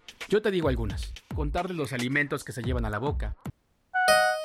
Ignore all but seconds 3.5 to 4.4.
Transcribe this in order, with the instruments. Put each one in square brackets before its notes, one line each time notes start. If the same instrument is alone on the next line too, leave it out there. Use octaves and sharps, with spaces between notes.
[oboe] F#5
[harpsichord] D#5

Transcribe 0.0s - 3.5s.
Yo te digo algunas. Contarles los alimentos que se llevan a la boca.